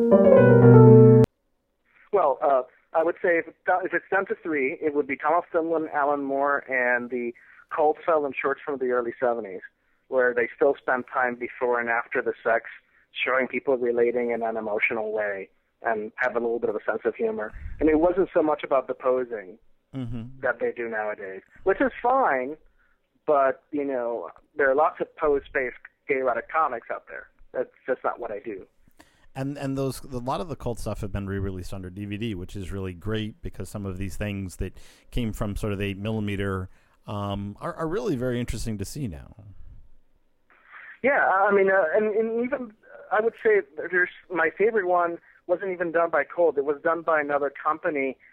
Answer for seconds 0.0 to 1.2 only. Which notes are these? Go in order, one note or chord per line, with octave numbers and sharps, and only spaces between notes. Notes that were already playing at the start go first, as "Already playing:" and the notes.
Already playing: A#3
G3 D5
C#5
C5
B2 B4
A#4
B2 A#4
A4
A3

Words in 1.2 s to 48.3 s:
Well, uh, I would say if, if it's down to three, it would be Tom of Finland, Alan Moore, and the Colt film shorts from the early 70s, where they still spend time before and after the sex showing people relating in an emotional way and have a little bit of a sense of humor. And it wasn't so much about the posing mm-hmm. that they do nowadays, which is fine, but, you know, there are lots of pose-based gay erotic comics out there. That's just not what I do. And and those a lot of the Colt stuff have been re-released under DVD, which is really great because some of these things that came from sort of the eight millimeter um, are, are really very interesting to see now. Yeah, I mean, uh, and, and even I would say there's my favorite one wasn't even done by Colt. It was done by another company